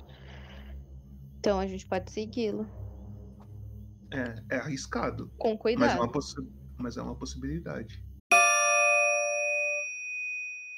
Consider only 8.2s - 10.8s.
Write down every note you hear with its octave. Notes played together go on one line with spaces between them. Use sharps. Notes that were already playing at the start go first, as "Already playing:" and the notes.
D5 F5 D#7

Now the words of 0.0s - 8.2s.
Então a gente pode segui-lo. é, é arriscado. Com Mas é, cuidado. uma possi- mas é uma possibilidade.